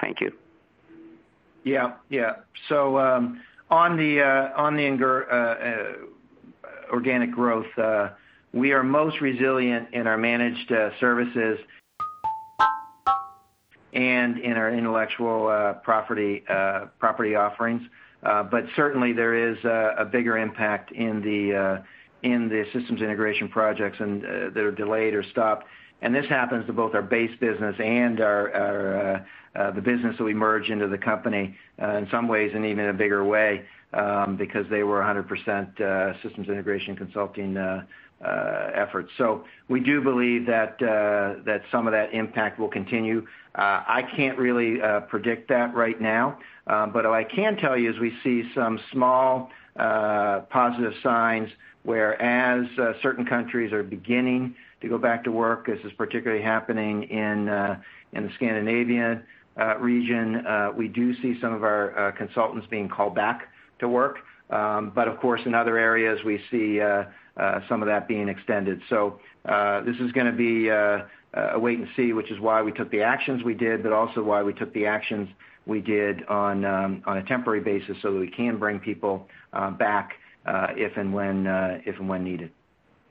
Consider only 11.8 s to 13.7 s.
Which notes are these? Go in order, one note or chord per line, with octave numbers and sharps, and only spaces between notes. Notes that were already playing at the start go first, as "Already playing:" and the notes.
D#6
A5
G#5 A5 C6 E6 G6
G5 C#6 E6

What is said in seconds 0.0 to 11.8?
Thank you. Yeah. Yeah. So, um on the uh, organic growth, we are most resilient in our managed services